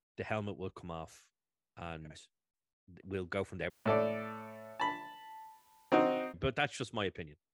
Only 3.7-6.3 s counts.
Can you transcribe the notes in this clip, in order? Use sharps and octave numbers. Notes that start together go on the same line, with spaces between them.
A2 A4 D5
A5 B5
C4 D#4 F#4